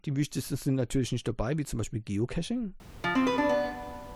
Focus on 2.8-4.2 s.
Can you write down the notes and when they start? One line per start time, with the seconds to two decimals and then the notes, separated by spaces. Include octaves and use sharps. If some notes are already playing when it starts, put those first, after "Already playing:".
3.04 F3
3.15 C4
3.27 B4
3.38 D4
3.49 B3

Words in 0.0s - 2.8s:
Die wichtigsten sind natürlich nicht dabei, wie zum Beispiel Geocaching.